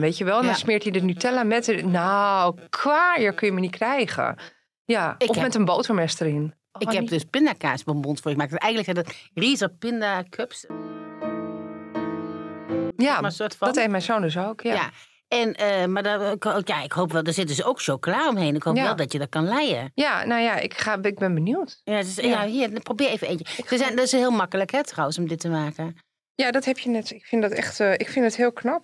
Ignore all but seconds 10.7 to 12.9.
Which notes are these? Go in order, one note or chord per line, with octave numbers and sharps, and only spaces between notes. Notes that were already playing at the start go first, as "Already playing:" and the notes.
Already playing: E3 A3 D#4
E3 A3 D#4 D#5
E3 A3 D#4
A2 E3 C4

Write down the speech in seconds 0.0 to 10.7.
Weet je wel? En dan Ja. smeert hij de Nutella met de. Nou, kwaaier kun je me niet krijgen. Ja, Ik of heb- met een botermest erin. Oh, ik heb niet- dus pindakaasbonbons voor je gemaakt. Eigenlijk zijn dat Rieser pinda cups.